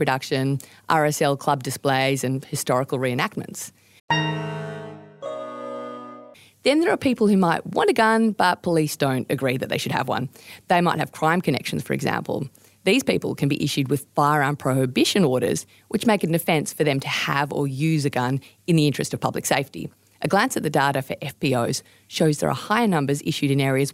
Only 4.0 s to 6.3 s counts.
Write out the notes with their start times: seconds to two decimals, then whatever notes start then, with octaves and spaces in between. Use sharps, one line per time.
4.10 G#2 D#3 A3 A#5
5.22 B2 B3 D4 C#5 D#5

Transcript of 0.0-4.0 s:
production, RSL club displays, and historical reenactments.